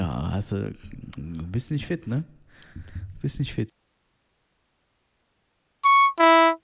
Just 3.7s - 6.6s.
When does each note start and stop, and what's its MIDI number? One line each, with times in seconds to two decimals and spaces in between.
5.84 6.07 85
6.19 6.50 64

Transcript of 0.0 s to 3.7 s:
Ja, also, du bist nicht fit, ne? Du bist nicht fit.